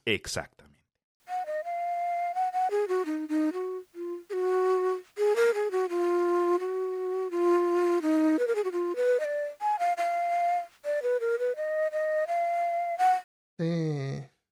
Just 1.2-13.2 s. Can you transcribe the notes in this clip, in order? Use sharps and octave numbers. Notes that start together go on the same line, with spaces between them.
F#5
D#5
F5
F#5
F#5
G#4
F#4
D#4
D#4
F#4
F4
G#4
F#4
G#4
A#4
G#4
F#4
F4
F#4
F4
D#4
B4
A#4
G#4
F#4
F4
B4
D#5
D5
G#5
F5
F5
D5
B4
A#4
B4
D#5
D#5
F5
F#5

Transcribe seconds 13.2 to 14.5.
Sí.